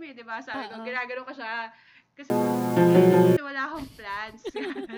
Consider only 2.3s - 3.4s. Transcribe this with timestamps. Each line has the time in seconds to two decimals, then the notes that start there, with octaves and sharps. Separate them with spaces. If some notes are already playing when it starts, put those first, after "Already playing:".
Already playing: B2 F3 G#3
2.76 F3
2.95 F#3
3.12 F3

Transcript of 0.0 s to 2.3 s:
eh, di ba? Sabi ko, Oo. ginagano ko siya. Kasi